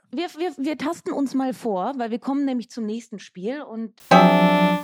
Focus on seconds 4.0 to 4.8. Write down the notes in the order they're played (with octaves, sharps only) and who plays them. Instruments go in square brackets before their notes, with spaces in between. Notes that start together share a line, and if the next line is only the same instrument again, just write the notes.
[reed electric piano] F3 F#3 [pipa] C4 G#4 E5 [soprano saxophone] D4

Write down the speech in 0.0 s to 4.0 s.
Wir, wir, wir tasten uns mal vor, weil wir kommen nämlich zum nächsten Spiel und